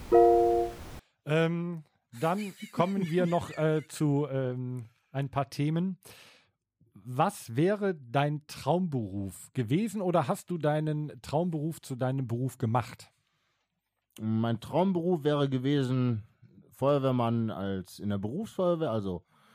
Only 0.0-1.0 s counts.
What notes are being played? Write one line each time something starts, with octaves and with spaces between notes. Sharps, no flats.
F4 A#4 F5